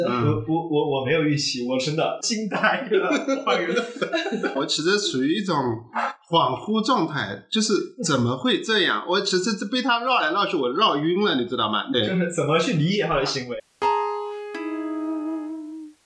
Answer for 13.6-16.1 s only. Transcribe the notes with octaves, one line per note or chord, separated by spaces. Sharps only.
G#4 A5 A#5 C6
D#4 E4